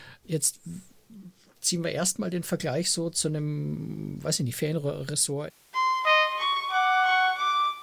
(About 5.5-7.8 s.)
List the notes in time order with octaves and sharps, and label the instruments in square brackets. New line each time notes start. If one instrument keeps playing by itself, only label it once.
[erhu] C6
[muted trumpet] D#5 [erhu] C6
[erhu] C#6
[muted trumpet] F#5 [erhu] D6
[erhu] C#6
D6